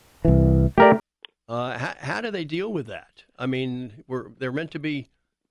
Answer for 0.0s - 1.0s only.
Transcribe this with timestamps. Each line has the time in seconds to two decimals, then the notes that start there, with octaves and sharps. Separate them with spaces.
0.25 C2 E3
0.78 A3 G4 A#4 D5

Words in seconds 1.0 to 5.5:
Uh, how, how do they deal with that? I mean, they're meant to be,